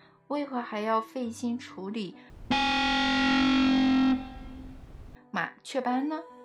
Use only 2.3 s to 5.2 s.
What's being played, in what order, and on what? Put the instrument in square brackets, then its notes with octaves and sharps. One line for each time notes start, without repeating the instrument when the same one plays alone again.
[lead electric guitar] C4 G#5